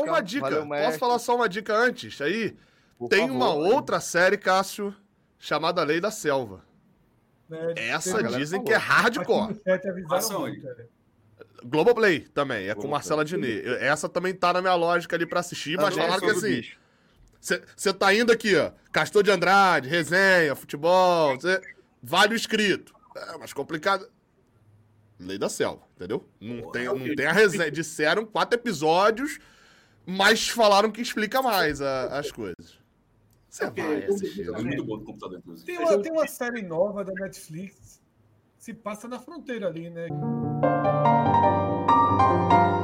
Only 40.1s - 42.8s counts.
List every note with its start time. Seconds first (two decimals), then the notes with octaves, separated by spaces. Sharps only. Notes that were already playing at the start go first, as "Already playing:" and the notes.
Already playing: D3 F3
40.22 A#3
40.43 D3
40.63 D4 C5 F5
40.84 D3 D5 G5
41.05 A#3 F5 A#5
41.25 G2 G5
41.34 A#5
41.43 F3 D5 G5
41.68 G2
41.88 C4 A#5 D6
42.09 G2
42.19 G5 C6
42.30 F3
42.50 G2 F5 A#5